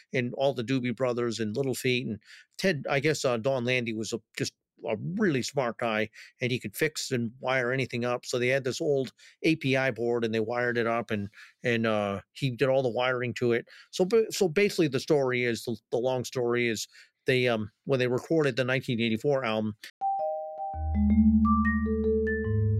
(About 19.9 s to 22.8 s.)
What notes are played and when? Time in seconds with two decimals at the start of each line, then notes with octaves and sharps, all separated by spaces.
20.01 G5
20.19 D#5
20.58 G5
20.74 D#2
20.95 G#3
21.10 A3
21.45 D6
21.65 A#6
21.86 A4
22.04 A4
22.27 A6
22.45 G#2